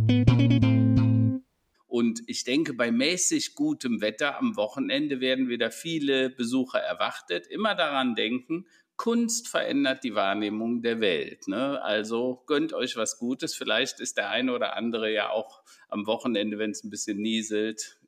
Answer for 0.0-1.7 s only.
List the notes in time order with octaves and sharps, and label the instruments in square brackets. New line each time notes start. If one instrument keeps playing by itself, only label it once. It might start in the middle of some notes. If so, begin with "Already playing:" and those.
Already playing: [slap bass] A2
B3
A#2 C4
C#4
C#4
A2 C4
A2